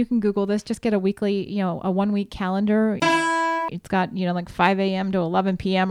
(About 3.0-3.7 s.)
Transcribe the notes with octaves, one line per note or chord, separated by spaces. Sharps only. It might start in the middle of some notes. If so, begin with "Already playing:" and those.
E4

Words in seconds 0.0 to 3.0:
can Google this, just get a weekly, you know, a one week calendar.